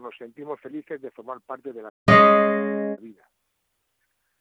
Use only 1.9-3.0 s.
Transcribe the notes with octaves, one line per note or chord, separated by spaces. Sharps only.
G#3 C#4 D#5 F5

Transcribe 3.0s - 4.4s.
vida.